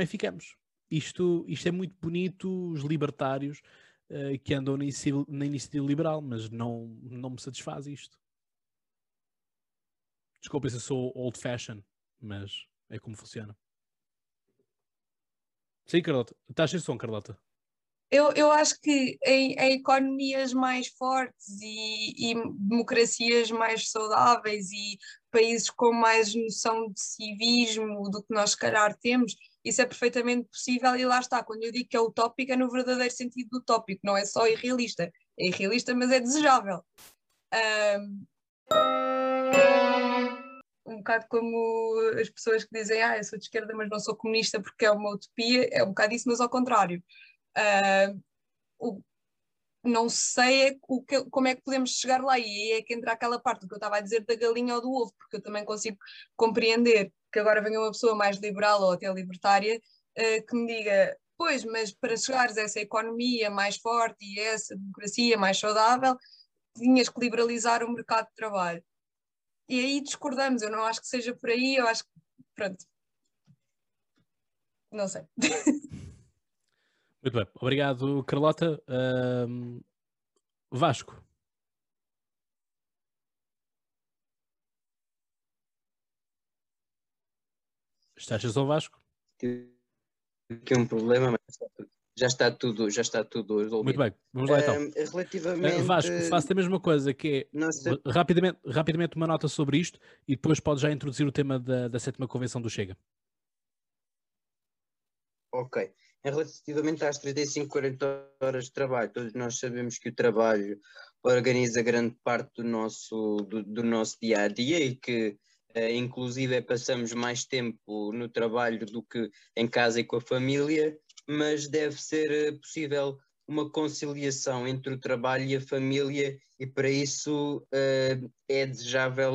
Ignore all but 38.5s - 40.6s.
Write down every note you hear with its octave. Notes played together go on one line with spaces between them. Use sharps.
C4 D#5 E6
B3 C#5 E7